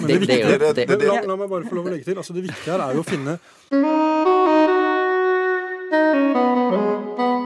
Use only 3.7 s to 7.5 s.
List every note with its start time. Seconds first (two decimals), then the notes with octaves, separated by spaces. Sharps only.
3.72 C#4
3.83 D#4
4.25 F#4
4.47 D#4
4.67 F#4
5.92 D#4
6.14 C#4
6.34 B3
6.55 B3
6.70 F#3
6.76 G#3
7.18 B3